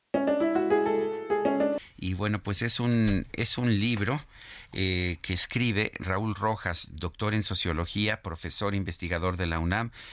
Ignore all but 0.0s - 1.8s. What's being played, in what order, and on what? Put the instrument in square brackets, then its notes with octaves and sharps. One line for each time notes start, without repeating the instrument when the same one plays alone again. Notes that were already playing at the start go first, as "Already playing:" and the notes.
[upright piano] C#4
D4
E4
F#4
G#4
A4
G#4
C#4
D4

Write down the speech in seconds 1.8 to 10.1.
Y bueno, pues es un, es un libro eh, que escribe Raúl Rojas, doctor en sociología, profesor investigador de la UNAM,